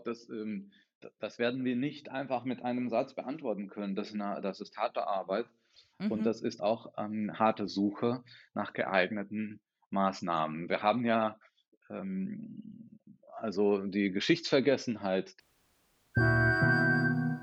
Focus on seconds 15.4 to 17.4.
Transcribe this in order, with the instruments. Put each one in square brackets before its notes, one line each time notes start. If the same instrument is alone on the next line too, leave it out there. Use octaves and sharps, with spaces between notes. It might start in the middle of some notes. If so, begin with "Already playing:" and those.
[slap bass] D2 A#2 [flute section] E4 F#4 G6
[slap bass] B2 D#3 A#3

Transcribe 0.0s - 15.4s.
dass ähm, das werden wir nicht einfach mit einem Satz beantworten können. Das ist, eine, das ist harte Arbeit mhm. und das ist auch eine harte Suche nach geeigneten Maßnahmen. Wir haben ja ähm, also die Geschichtsvergessenheit